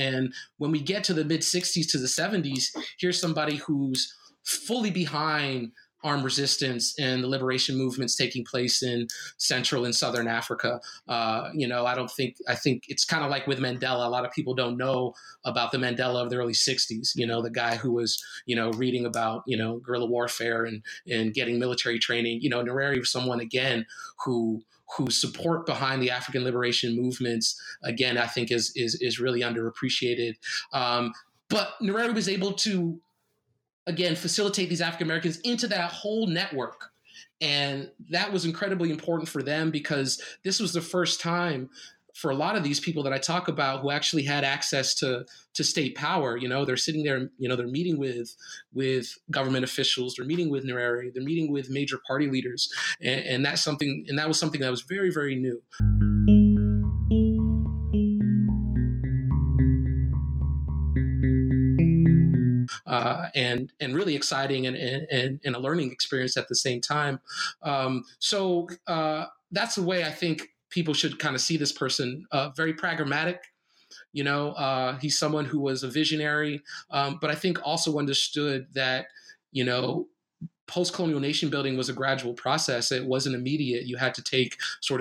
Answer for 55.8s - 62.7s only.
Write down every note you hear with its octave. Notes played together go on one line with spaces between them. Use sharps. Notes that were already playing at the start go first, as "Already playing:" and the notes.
Already playing: A1 G#2
G#2
G#3
G#2
D2
A3
D2
D2
G#3
B2
B1
B2
C3
D2
C3
C3
D2
D2
D2
C3
C3
C3
E3
C3
B2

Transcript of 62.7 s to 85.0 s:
uh, and and really exciting, and, and and a learning experience at the same time. Um, so uh, that's the way I think people should kind of see this person. Uh, very pragmatic. You know, uh, he's someone who was a visionary, um, but I think also understood that, you know, post-colonial nation building was a gradual process it wasn't immediate you had to take sort